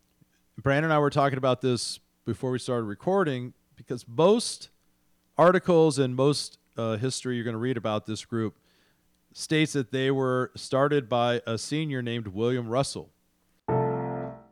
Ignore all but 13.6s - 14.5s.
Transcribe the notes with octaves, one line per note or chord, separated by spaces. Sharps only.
C2 C3 F3 A3 A4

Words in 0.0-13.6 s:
Brandon and I were talking about this before we started recording because most articles and most uh, history you're going to read about this group states that they were started by a senior named William Russell.